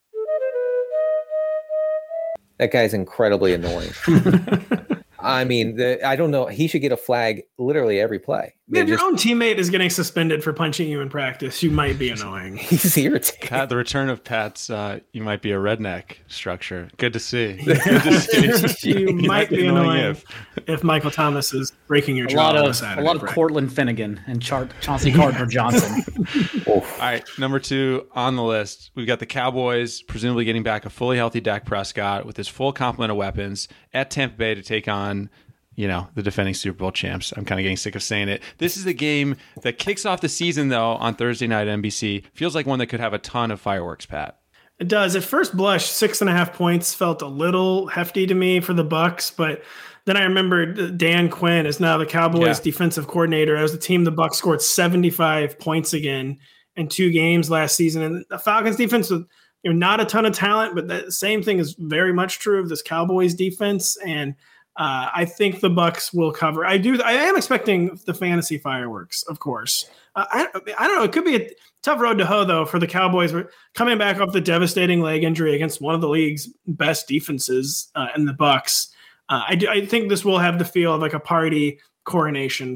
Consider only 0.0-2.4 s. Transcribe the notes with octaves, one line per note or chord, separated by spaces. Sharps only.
A4
D#5
C5
B4
D#5
D#5
D#5
E5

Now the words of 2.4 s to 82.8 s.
That guy's incredibly annoying. I mean, the, I don't know. He should get a flag literally every play. if your own teammate is getting suspended for punching you in practice, you might be annoying. He's irritating. Pat, the return of Pat's, uh, you might be a redneck structure. Good to see. Good to see. you might be annoying if. if Michael Thomas is breaking your a lot of a lot of Cortland Finnegan and Char- Chauncey Gardner Johnson. All right, number two on the list, we've got the Cowboys presumably getting back a fully healthy Dak Prescott with his full complement of weapons at Tampa Bay to take on you know, the defending Super Bowl champs. I'm kind of getting sick of saying it. This is the game that kicks off the season, though, on Thursday night at NBC. Feels like one that could have a ton of fireworks, Pat. It does. At first blush, six and a half points felt a little hefty to me for the Bucs, but then I remembered Dan Quinn is now the Cowboys yeah. defensive coordinator. As the team, the Bucs scored 75 points again in two games last season, and the Falcons defense was you know not a ton of talent, but the same thing is very much true of this Cowboys defense and uh, I think the Bucs will cover. I do. I am expecting the fantasy fireworks, of course. Uh, I, I don't know. It could be a tough road to hoe though for the Cowboys. Coming back off the devastating leg injury against one of the league's best defenses uh, in the Bucs. Uh, I, do, I think this will have the feel of like a party coronation